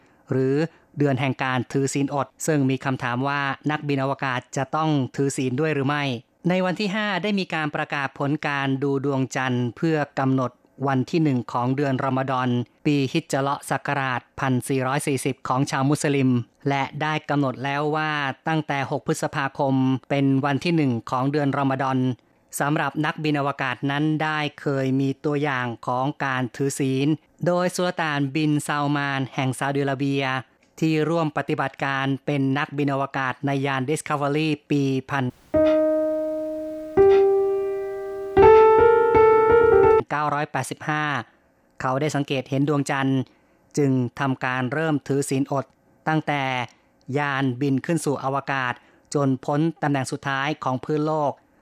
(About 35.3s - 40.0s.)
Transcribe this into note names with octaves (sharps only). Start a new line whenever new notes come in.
D#4
G4
G4
A4
A#4
A4
A#4
A4
G4
A4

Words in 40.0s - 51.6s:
1985 เขาได้สังเกตเห็นดวงจันทร์ จึงทำการเริ่มถือศีลอดตั้งแต่ยานบินขึ้นสู่อวกาศจนพ้นตำแหน่งสุดท้ายของพื้นโลก